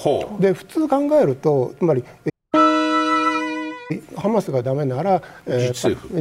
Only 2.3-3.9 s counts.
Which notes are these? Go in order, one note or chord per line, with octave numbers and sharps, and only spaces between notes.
D#4 B4 E6